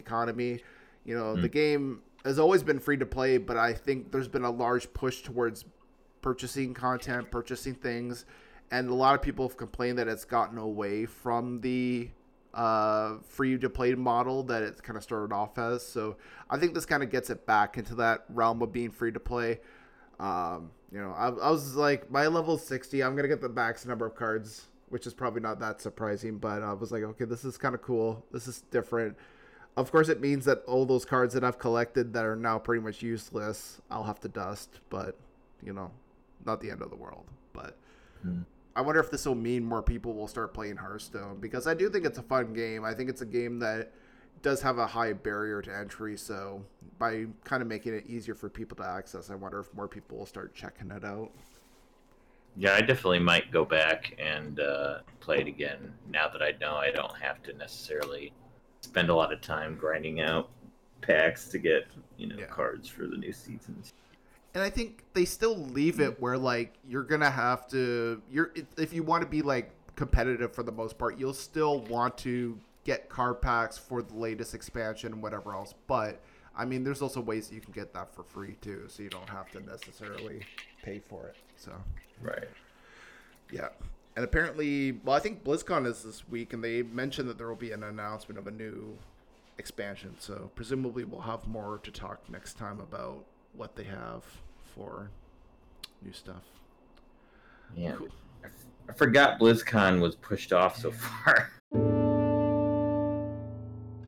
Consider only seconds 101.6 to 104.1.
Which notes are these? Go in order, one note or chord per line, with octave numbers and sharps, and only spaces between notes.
E2 A2 D4 A4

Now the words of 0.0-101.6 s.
economy. You know, the game has always been free to play, but I think there's been a large push towards purchasing content, purchasing things, and a lot of people have complained that it's gotten away from the uh, free to play model that it kind of started off as. So I think this kind of gets it back into that realm of being free to play. Um, you know, I, I was like, my level 60, I'm going to get the max number of cards, which is probably not that surprising, but I was like, okay, this is kind of cool. This is different. Of course, it means that all those cards that I've collected that are now pretty much useless, I'll have to dust, but, you know, not the end of the world. But I wonder if this will mean more people will start playing Hearthstone because I do think it's a fun game. I think it's a game that does have a high barrier to entry. So by kind of making it easier for people to access, I wonder if more people will start checking it out. Yeah, I definitely might go back and uh, play it again now that I know I don't have to necessarily spend a lot of time grinding out packs to get you know Yeah. cards for the new seasons. And I think they still leave it where like you're gonna have to you're if- if you want to be like competitive for the most part, you'll still want to get card packs for the latest expansion and whatever else. But I mean, there's also ways that you can get that for free too, so you don't have to necessarily pay for it. So Right. yeah. And apparently, well, I think BlizzCon is this week, and they mentioned that there will be an announcement of a new expansion. So presumably, we'll have more to talk next time about what they have for new stuff. Yeah. Cool. I f- I forgot BlizzCon was pushed off so far.